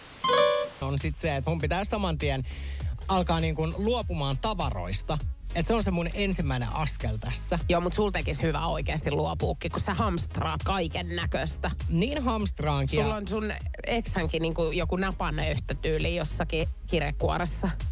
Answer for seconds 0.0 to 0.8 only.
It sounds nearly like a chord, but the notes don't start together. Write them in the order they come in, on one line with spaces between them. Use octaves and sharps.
C6 B4 C#5 D5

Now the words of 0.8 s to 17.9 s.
on sitten se, että mun pitää saman tien alkaa niin kuin luopumaan tavaroista. Että se on se mun ensimmäinen askel tässä. Joo, mutta sul tekisi hyvä oikeasti luopuukin, kun sä hamstraat kaiken näköistä. Niin hamstraankin. Sulla on sun eksänkin niin joku napannöyhtä tyyli jossakin kirekuoressa.